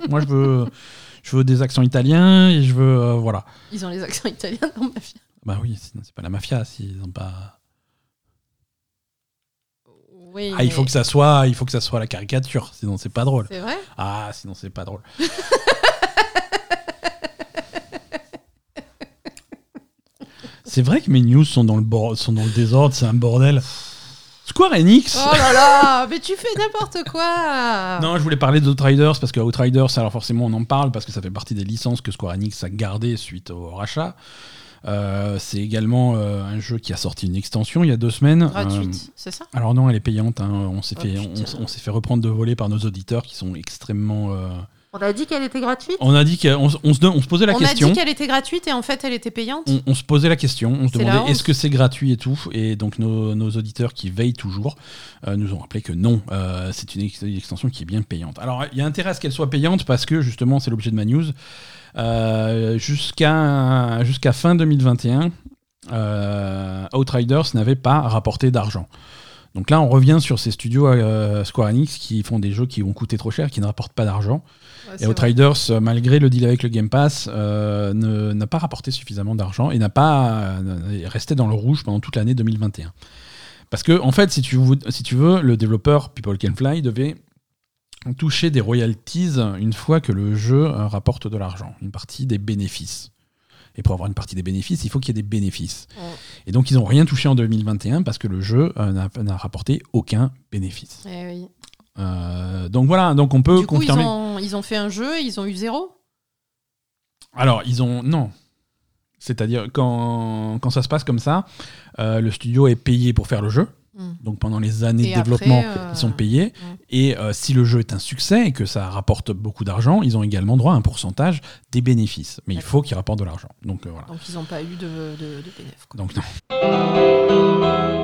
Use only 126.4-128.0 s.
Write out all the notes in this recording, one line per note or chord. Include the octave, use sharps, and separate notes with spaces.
C4
E3 G3
B3 D#4
G2 C4 E4
E3 G3 B4 D#5
E2 C5 E5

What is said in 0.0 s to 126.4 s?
Moi, je veux, je veux des accents italiens et je veux. euh, voilà. Ils ont les accents italiens dans Mafia. Bah oui, sinon c'est pas la mafia s'ils ont pas. Oui, Ah, il faut mais- que ça soit, il faut que ça soit la caricature. Sinon c'est pas drôle. C'est vrai? Ah, sinon c'est pas drôle. c'est vrai que mes news sont dans le bord, sont dans le désordre. C'est un bordel. Square Enix. Oh là là Mais tu fais n'importe quoi Non, je voulais parler d'Outriders parce que Outriders, alors forcément on en parle parce que ça fait partie des licences que Square Enix a gardées suite au rachat. Euh, c'est également euh, un jeu qui a sorti une extension il y a deux semaines. Gratuite, Euh, c'est ça? alors non, elle est payante. hein. On s'est Oh, fait, on s'est fait reprendre de voler par nos auditeurs qui sont extrêmement. On a dit qu'elle était gratuite On a dit qu'on on se, on se posait la On question. a dit qu'elle était gratuite et en fait elle était payante on, on se posait la question, on se demandait est-ce que c'est gratuit et tout, et donc nos, nos auditeurs qui veillent toujours euh, nous ont rappelé que non, euh, c'est une, ex- une extension qui est bien payante. Alors il y a intérêt à ce qu'elle soit payante parce que justement c'est l'objet de ma news. Euh, Jusqu'à fin 2021, euh, Outriders n'avait pas rapporté d'argent. Donc là, on revient sur ces studios euh, Square Enix qui font des jeux qui vont coûter trop cher, qui ne rapportent pas d'argent. Ouais, Et c'est vrai. Outriders, euh, malgré le deal avec le Game Pass, euh, n'a pas rapporté suffisamment d'argent et n'a pas euh, est resté dans le rouge pendant toute l'année 2021. Parce que, en fait, si tu, vou- si tu veux, le développeur People Can Fly devait toucher des royalties une fois que le jeu rapporte de l'argent, une partie des bénéfices. Et pour avoir une partie des bénéfices, il faut qu'il y ait des bénéfices. Ouais. Et donc, ils n'ont rien touché en 2021 parce que le jeu euh, n'a n'a rapporté aucun bénéfice. Eh oui. Euh, donc voilà, donc on peut Du coup, ils confirmer. ont, ils ont fait un jeu et ils ont eu zéro Alors, ils ont. Non. C'est-à-dire, quand, quand ça se passe comme ça, euh, le studio est payé pour faire le jeu. Hmm. Donc pendant les années Et de développement, après, euh, ils sont payés. Et euh, si le jeu est un succès et que ça rapporte beaucoup d'argent, ils ont également droit à un pourcentage des bénéfices. Mais il faut qu'ils rapportent de l'argent. Donc euh, voilà. Donc ils n'ont pas eu de, de, de bénéfice. quoi. Donc non,